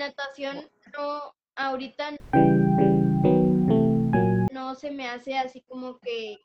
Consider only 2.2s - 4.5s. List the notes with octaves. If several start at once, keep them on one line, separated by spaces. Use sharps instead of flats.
C#3 E3 G3 G5
C#3 E3 G3
D#3 F#3 B3
C3 E3 A3
A#2 F#3 A#3 G#5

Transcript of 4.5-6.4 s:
no se me hace así como que